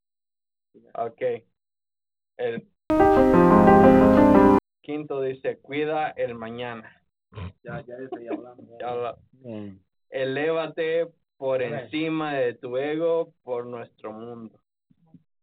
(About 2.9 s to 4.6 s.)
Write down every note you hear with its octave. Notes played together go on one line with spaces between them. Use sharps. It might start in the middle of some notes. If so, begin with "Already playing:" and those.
Already playing: D#4
G4
C4
F3
G#2
G4
C4
G#2
D4
G3